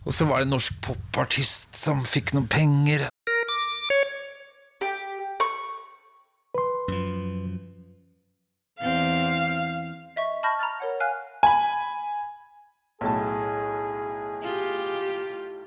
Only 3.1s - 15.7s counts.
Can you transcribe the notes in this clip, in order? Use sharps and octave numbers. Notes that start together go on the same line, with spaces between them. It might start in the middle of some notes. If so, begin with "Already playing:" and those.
A#4
D6
C#5
G4
C#6
B4 C6
F#2 F3
E2 C4 F5
D#5 E5 C#6
A5 B5 C#6 F6 G6 A#6
A#5 B5 F6 A6
A#4 C#5 F#5
F5 G#5 F6 F#6
G#5 B5
B1 A2 G#4 A5
F4 G4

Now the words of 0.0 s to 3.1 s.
Og så var det en norsk popartist som fikk noen penger.